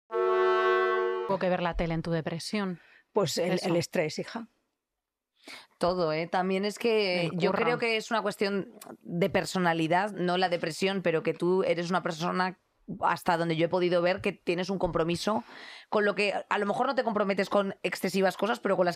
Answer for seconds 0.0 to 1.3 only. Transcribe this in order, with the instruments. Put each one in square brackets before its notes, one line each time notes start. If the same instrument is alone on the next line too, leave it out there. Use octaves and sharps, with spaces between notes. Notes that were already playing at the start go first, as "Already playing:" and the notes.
[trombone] A3 [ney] F#4 [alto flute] A#4